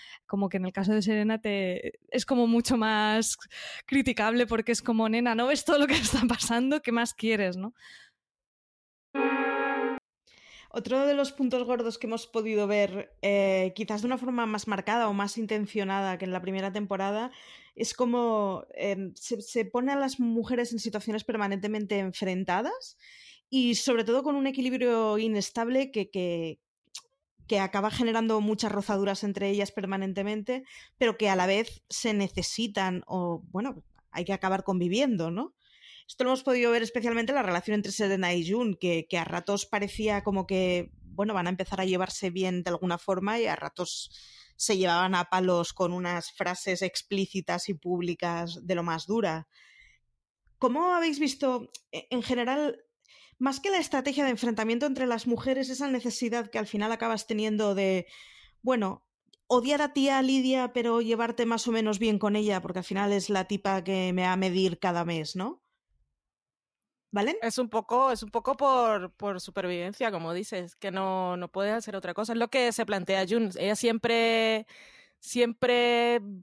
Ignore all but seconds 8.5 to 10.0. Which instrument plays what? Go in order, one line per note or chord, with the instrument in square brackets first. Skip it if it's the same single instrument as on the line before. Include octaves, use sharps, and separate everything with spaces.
[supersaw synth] C4 G#4 A#4 [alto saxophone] C#4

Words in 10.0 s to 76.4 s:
Otro de los puntos gordos que hemos podido ver, eh, quizás de una forma más marcada o más intencionada que en la primera temporada, es como eh, se, se pone a las mujeres en situaciones permanentemente enfrentadas y sobre todo con un equilibrio inestable que, que, que acaba generando muchas rozaduras entre ellas permanentemente, pero que a la vez se necesitan o, bueno, hay que acabar conviviendo, ¿no? Esto lo hemos podido ver especialmente en la relación entre Serena y Jun, que, que a ratos parecía como que, bueno, van a empezar a llevarse bien de alguna forma y a ratos se llevaban a palos con unas frases explícitas y públicas de lo más dura. ¿Cómo habéis visto, e- en general, más que la estrategia de enfrentamiento entre las mujeres, esa necesidad que al final acabas teniendo de, bueno, odiar a tía Lidia, pero llevarte más o menos bien con ella, porque al final es la tipa que me va a medir cada mes, ¿no? Es un poco, es un poco por, por supervivencia, como dices, que no, no puedes hacer otra cosa. Es lo que se plantea Jun. Ella siempre, siempre